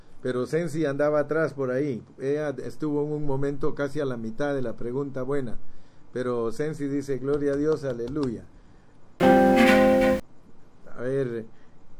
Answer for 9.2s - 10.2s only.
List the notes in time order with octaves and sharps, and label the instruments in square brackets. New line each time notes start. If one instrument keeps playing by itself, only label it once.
[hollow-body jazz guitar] F3 C4 G4 [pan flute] G3
[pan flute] A#3
G#3
G#3